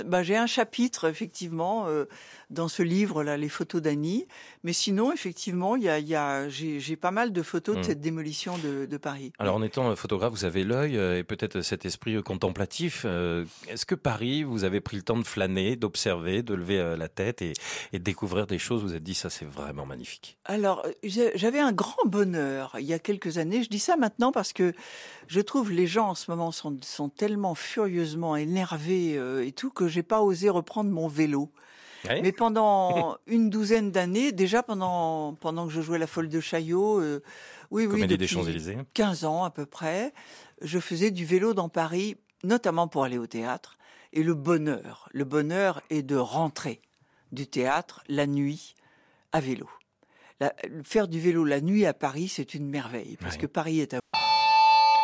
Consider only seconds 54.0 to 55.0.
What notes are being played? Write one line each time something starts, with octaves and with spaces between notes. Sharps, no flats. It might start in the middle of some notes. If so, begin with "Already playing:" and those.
C#5 A5